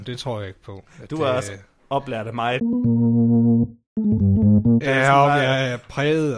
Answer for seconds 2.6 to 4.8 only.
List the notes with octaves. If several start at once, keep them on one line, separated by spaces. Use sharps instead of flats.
A#3
B3
A#2 A#3
A3
G#3
A2 A3
G2 G3
A3
G#2 G#3
A#2 A#3